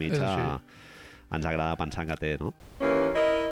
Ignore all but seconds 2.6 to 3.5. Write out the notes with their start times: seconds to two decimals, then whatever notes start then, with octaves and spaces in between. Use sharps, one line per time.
2.80 D#2 E3 A#3 C#4
3.14 E4 A#4 D#5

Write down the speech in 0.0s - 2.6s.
mitja així. Ens agrada pensar que té, no?